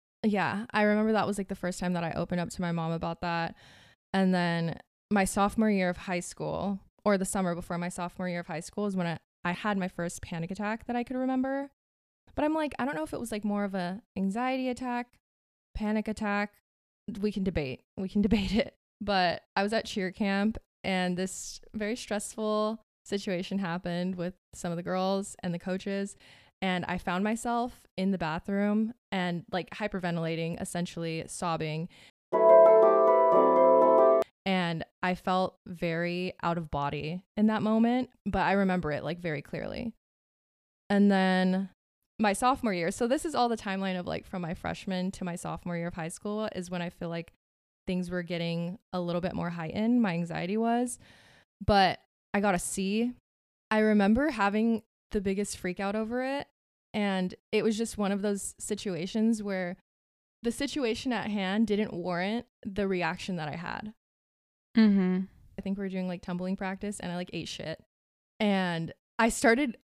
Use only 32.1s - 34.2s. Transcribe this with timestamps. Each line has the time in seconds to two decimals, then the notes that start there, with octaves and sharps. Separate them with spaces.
32.32 F#3 A3 E4 B4
32.49 C5
32.66 A4
32.82 A3 E4 G4
33.07 B4
33.32 F#3 A3 C4 E4 D5
33.56 C5
33.81 A3 C4 E4 A4
33.98 G4